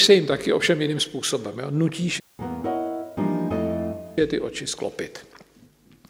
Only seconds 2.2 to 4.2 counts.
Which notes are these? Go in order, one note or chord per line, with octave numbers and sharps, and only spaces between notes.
E2 A#3 B3
E4 A#4 C#5 D#5 F#5
E3 F3 G3 A#3 D4 D#4
F2 A3 E4 D#5